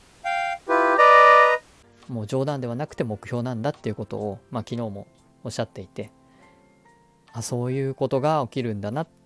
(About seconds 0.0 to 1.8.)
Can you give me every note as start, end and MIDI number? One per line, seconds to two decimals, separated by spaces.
0.25 0.53 77
0.25 0.53 79
0.69 0.94 64
0.69 0.94 65
0.69 0.97 67
0.69 0.94 71
0.98 1.54 71
0.98 1.50 74
0.98 1.54 75
0.98 1.54 82